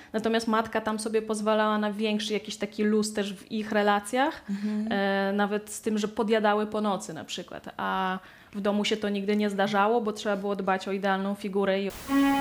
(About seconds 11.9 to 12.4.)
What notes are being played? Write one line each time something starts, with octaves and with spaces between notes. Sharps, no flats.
C#4